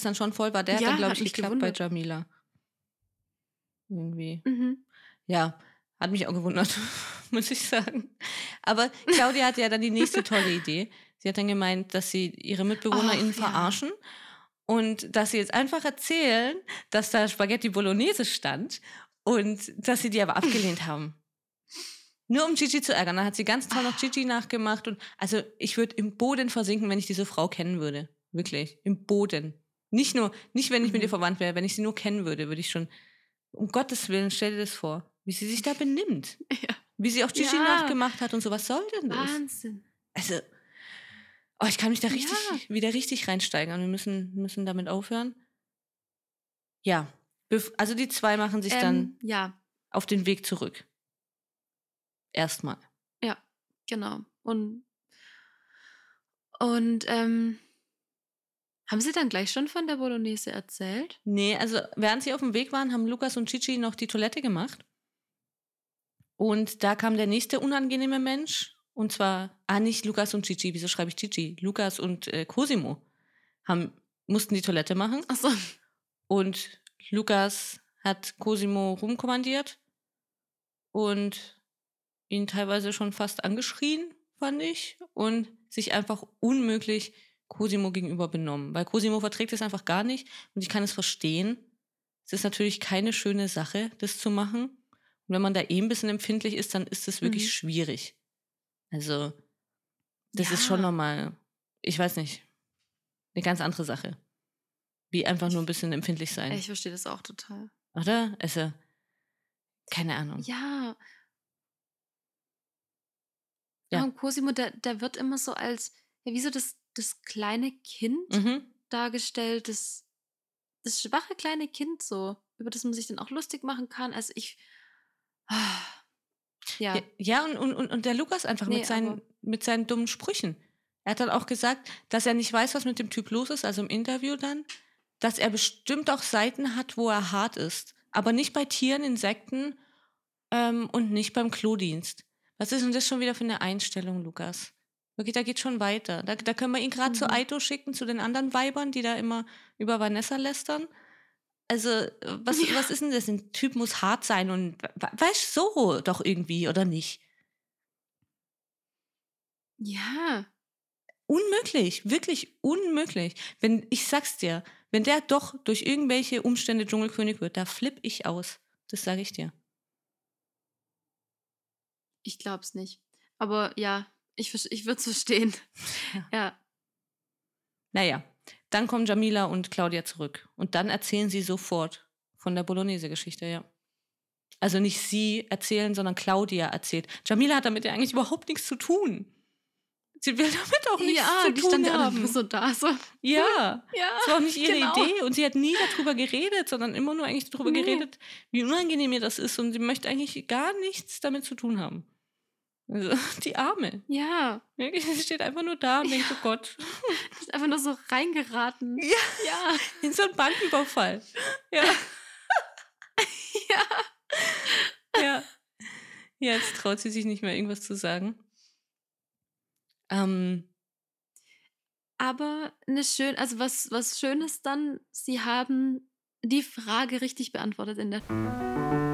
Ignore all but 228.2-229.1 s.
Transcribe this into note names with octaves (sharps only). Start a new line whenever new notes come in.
A2
B3
F#4
D3
D3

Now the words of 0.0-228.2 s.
es dann schon voll war, der hat Ja, dann, glaube hat ich, geklappt bei gewundert. Jamila. Irgendwie. Mhm. Ja, hat mich auch gewundert, muss ich sagen. Aber Claudia hatte ja dann die nächste tolle Idee. Sie hat dann gemeint, dass sie ihre MitbewohnerInnen Ach, ja. verarschen und dass sie jetzt einfach erzählen, dass da Spaghetti Bolognese stand und dass sie die aber abgelehnt haben. Nur um Gigi zu ärgern. Dann hat sie ganz toll noch Gigi nachgemacht und also ich würde im Boden versinken, wenn ich diese Frau kennen würde. Wirklich. Im Boden. Nicht nur, nicht wenn ich mit Mhm. ihr verwandt wäre, wenn ich sie nur kennen würde, würde ich schon, um Gottes Willen, stell dir das vor, wie sie sich da benimmt. Ja. Wie sie auch Gigi Ja. nachgemacht hat und so. Was soll denn das? Wahnsinn. Also, oh, ich kann mich da richtig, Ja. wieder richtig reinsteigern. Wir müssen, müssen damit aufhören. Ja. Also die zwei machen sich dann Ähm, ja, auf den Weg zurück. Erstmal. genau. Und, und ähm, haben Sie dann gleich schon von der Bolognese erzählt? Nee, also während sie auf dem Weg waren, haben Lukas und Gigi noch die Toilette gemacht. Und da kam der nächste unangenehme Mensch. Und zwar, ah, nicht Lukas und Gigi, wieso schreibe ich Gigi? Lukas und äh, Cosimo haben, mussten die Toilette machen. Achso. Und Lukas hat Cosimo rumkommandiert und ihn teilweise schon fast angeschrien, fand ich, und sich einfach unmöglich Cosimo gegenüber benommen. Weil Cosimo verträgt es einfach gar nicht und ich kann es verstehen. Es ist natürlich keine schöne Sache, das zu machen. Und wenn man da eh ein bisschen empfindlich ist, dann ist es wirklich Mhm. schwierig. Also, das Ja. ist schon nochmal, ich weiß nicht, eine ganz andere Sache. Wie einfach nur ein bisschen empfindlich sein. Ich verstehe das auch total. Oder? Also, keine Ahnung. Ja. Ja. Und Cosimo, der, der wird immer so als, ja, wie so das, das kleine Kind Mhm. dargestellt, das, das schwache kleine Kind so, über das man sich dann auch lustig machen kann. Also ich, ah, ja, Ja, ja und, und, und der Lukas einfach Nee, mit, seinen, mit seinen dummen Sprüchen. Er hat dann auch gesagt, dass er nicht weiß, was mit dem Typ los ist, also im Interview dann, dass er bestimmt auch Seiten hat, wo er hart ist. Aber nicht bei Tieren, Insekten ähm, und nicht beim Klodienst. Was ist denn das schon wieder für eine Einstellung, Lukas? Wirklich, da geht schon weiter. Da, da können wir ihn gerade zu Mhm. Aito schicken, zu den anderen Weibern, die da immer über Vanessa lästern. Also, was, Ja. was ist denn das? Ein Typ muss hart sein und we- weißt so doch irgendwie, oder nicht? ja, Unmöglich, wirklich unmöglich. Wenn, ich sag's dir, wenn der doch durch irgendwelche Umstände Dschungelkönig wird, da flipp ich aus. Das sage ich dir. ich glaub's nicht. Aber ja, ich, ich würde es verstehen. Ja. Ja. Naja, dann kommen Jamila und Claudia zurück. Und dann erzählen sie sofort von der Bolognese-Geschichte, ja. Also nicht sie erzählen, sondern Claudia erzählt. Jamila hat damit ja eigentlich überhaupt nichts zu tun. Sie will damit auch nichts ja, zu die tun stand ja haben. nur so da, so. Ja, Ja, das war auch nicht ihre genau. Idee und sie hat nie darüber geredet, sondern immer nur eigentlich darüber Nee. geredet, wie unangenehm ihr das ist und sie möchte eigentlich gar nichts damit zu tun haben. Also, die Arme. Ja, sie steht einfach nur da und denkt, oh Gott, die ist einfach nur so reingeraten. Ja. Ja, in so einen Banküberfall. Ja. ja. ja. Jetzt traut sie sich nicht mehr irgendwas zu sagen. Ähm, Aber eine schön, also was, was Schönes dann, sie haben die Frage richtig beantwortet in der